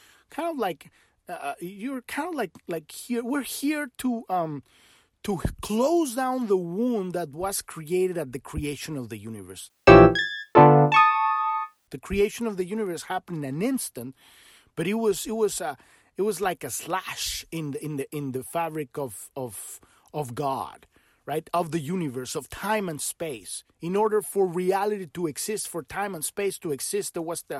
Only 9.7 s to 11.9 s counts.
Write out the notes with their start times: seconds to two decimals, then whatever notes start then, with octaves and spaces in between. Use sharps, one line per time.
9.87 A#1 E3 F3 G4 C#5 E6
10.15 G#6 A6
10.55 D3 B3 D4 F4 A4
10.92 A5 C#6 D#6